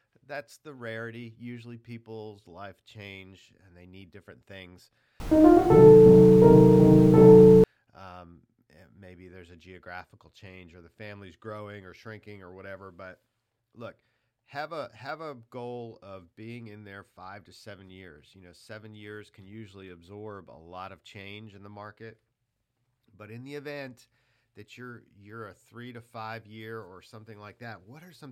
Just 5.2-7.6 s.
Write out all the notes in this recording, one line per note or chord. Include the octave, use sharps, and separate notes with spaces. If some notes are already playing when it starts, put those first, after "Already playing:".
D#4
F4
F#4
C3 D#3 F#3 A4
C3 D#3 F#3
C3 D#3 F#3 A#4
C3 D#3 F#3
C3 D#3 F#3 A4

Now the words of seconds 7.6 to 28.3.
Um, Eh, maybe there's a geographical change or the family's growing or shrinking or whatever. But look, have a have a goal of being in there five to seven years. You know, seven years can usually absorb a lot of change in the market. But in the event that you're you're a three to five year or something like that, what are some